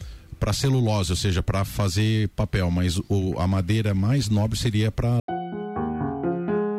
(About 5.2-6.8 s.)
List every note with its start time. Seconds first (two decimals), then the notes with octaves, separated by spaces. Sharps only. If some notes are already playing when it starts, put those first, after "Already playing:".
5.28 F3 F#5
5.52 G#3
5.76 D#2
6.00 C#3
6.23 F3
6.48 G#3